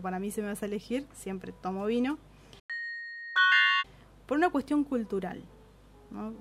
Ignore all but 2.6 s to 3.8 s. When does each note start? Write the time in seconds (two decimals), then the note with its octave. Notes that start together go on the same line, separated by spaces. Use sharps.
2.70 A#6
3.36 C#6 F#6 G6 A#6 G7
3.52 G6 A6 A#6 C7 F7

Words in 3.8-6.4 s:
por una cuestión cultural. ¿no?